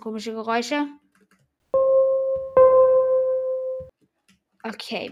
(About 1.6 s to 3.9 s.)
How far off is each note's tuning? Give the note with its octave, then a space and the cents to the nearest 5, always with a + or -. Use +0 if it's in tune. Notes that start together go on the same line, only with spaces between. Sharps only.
C5 +30
C5 -15